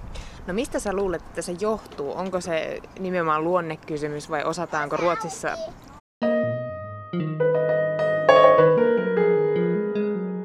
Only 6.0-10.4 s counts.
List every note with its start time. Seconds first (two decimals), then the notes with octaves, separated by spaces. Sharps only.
6.22 A#3 D#5
6.43 A#2
6.52 B2
6.69 F#2
6.82 G#2
7.13 F3
7.20 D#3
7.40 B4
7.55 D#5
7.69 D#5
7.99 D#5
8.29 C#5
8.36 D#5
8.44 C#5
8.58 D#3 B4
8.77 A#3 A#4
8.97 F#3 A#4
9.17 F3 G#4
9.36 D#3
9.56 F3
9.75 G#3
9.95 G#3
10.15 F#3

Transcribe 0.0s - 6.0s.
No mistä sä luulet, että se johtuu? Onko se nimenomaan luonnekysymys vai osataanko Ruotsissa